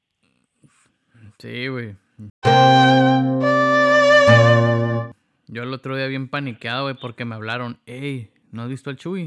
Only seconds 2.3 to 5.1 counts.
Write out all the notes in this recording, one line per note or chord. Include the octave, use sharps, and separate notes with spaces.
C3 A#3 G5
D5
A#2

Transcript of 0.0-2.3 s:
Sí, güey.